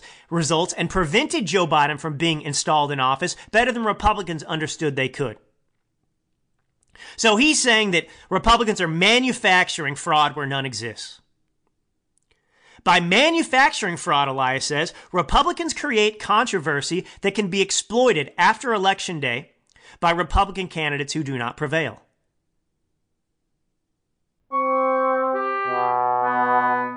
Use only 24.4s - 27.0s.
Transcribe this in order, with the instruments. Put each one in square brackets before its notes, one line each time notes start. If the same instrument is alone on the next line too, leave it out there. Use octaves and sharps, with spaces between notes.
[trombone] C4 [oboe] C#6
[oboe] G4
[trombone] B2
[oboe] B3